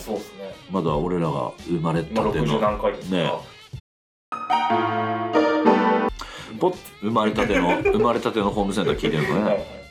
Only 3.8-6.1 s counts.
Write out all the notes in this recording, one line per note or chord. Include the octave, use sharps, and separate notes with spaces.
D#6
F#5 G5 A#5
A2 F4
D#4 A#4 D5
D#3 G3 A3 B3 A4 B4